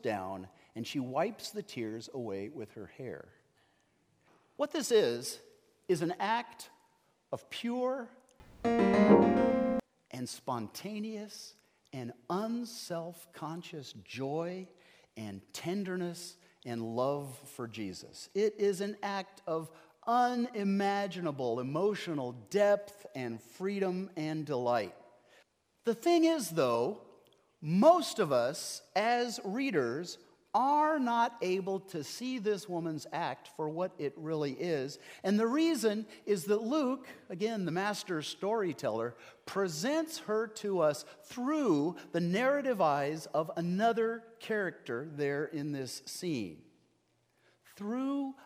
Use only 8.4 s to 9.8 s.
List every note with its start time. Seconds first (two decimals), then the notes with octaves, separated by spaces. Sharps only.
8.65 A#3
8.79 G3
8.94 G#3
9.08 G#2 G3 C#4 F4 A#4
9.22 A#3
9.37 C4
9.51 A#3